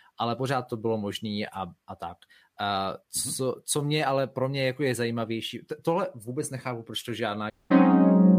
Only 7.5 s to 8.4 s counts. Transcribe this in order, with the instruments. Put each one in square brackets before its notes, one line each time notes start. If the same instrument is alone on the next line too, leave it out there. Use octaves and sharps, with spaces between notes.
[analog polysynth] F#3 G#3 C4 C#4 D#4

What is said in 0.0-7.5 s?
ale pořád to bylo možné a, a tak. A co, co mě ale pro mě jako je zajímavější, tohle vůbec nechápu, proč to žádná